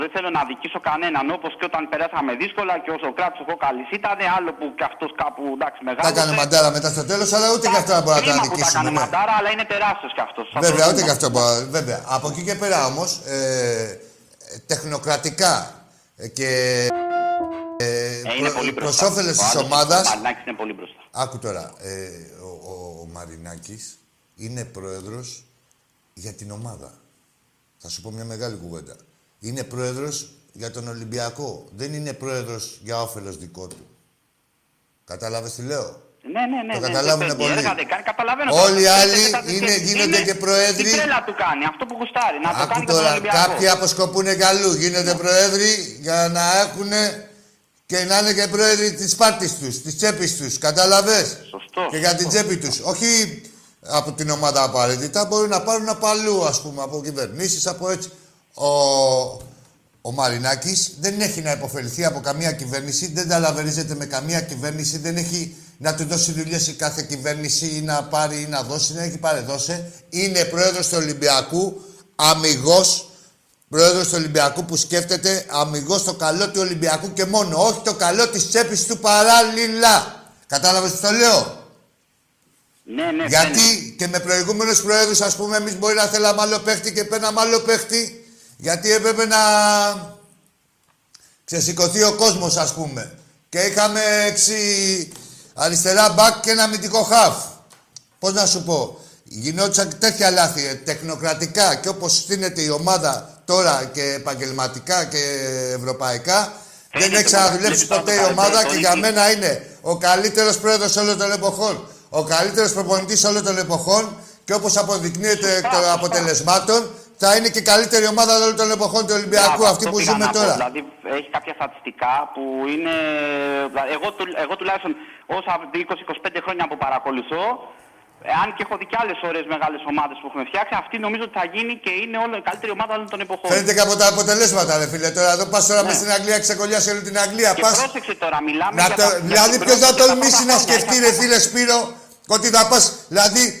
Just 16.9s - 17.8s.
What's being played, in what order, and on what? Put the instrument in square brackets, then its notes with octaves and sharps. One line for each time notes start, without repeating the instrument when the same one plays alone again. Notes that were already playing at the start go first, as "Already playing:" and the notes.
Already playing: [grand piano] F4
[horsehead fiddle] F5
[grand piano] E4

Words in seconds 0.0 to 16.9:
Δεν θέλω να δικήσω κανέναν. Όπως και όταν περάσαμε δύσκολα και ο Σοκράτη ο Κόκαλη ήταν άλλο που κι αυτός κάπου εντάξει Τα μεγάλο. έκανε μαντάρα μετά στο τέλος, αλλά ούτε και αυτό δεν μπορεί να τα Κρίμα που τα δικήσουμε. έκανε ναι. μαντάρα, αλλά είναι τεράστιος κι αυτός. Βέβαια, ούτε και αυτό μπορεί. Βέβαια. Από εκεί και πέρα όμως, ε, τεχνοκρατικά ε, και